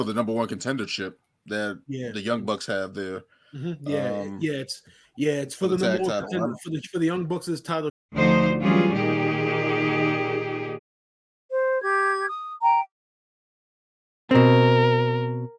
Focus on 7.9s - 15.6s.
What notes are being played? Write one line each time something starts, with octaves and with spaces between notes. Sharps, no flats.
D2 D3 F3 D#4 C5
E3 F#3 G3 C#4 F4 G#4
A#2 D#3 D#4 G4 G#4
C5
G4 G#6
D#6
G5 A#5
B2 C4 A#4